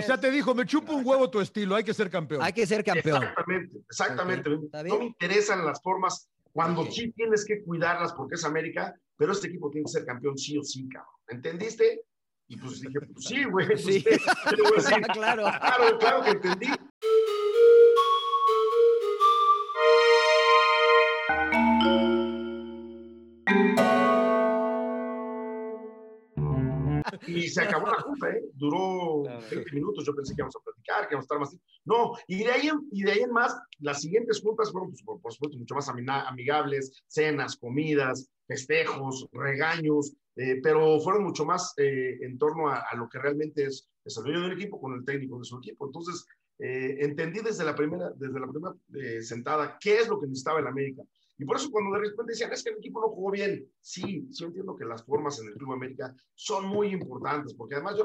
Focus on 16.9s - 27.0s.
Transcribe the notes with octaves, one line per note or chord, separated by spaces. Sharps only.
A4
G#4
A#4
C#6
A4
A#4
G#4
D6
A#4 D#5 C6
D#2
A#3 E5 A5
E4 F4 C#5
G3 A3 B3 G4 G#4
A3 B3 C#5
D2
C3
D2
D3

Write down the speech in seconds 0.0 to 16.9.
O sea, te dijo, me chupo un huevo tu estilo, hay que ser campeón. Hay que ser campeón. Exactamente, exactamente. Okay. No me interesan las formas cuando okay. sí tienes que cuidarlas porque es América, pero este equipo tiene que ser campeón sí o sí, cabrón. ¿Entendiste? Y pues dije, pues sí, güey. Pues, sí. claro. claro, claro que entendí.